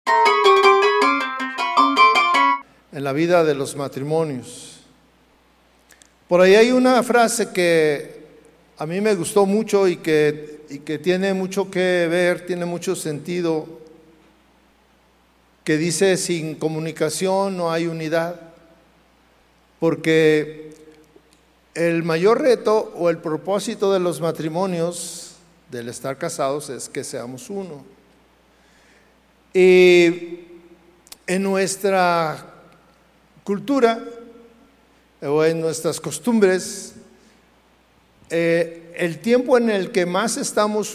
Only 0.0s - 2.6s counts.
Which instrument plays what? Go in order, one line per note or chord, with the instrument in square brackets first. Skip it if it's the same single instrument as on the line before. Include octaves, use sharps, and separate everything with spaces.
[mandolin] A3 A#5 C6
G#4 B5 C#6
G4 C#6 D#6
C#6
G4 C6 D6
G#4 B5 C#6
C#4 C6 D6
C4
C4
F4 B5 C#6
C#4 C6 D6
A3 C6 D6
F4 C6 D6
C#4 B5 C#6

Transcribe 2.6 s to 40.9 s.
en la vida de los matrimonios. Por ahí hay una frase que a mí me gustó mucho y que, y que tiene mucho que ver, tiene mucho sentido, que dice, sin comunicación no hay unidad, porque el mayor reto o el propósito de los matrimonios, del estar casados, es que seamos uno. Y en nuestra cultura o en nuestras costumbres, eh, el tiempo en el que más estamos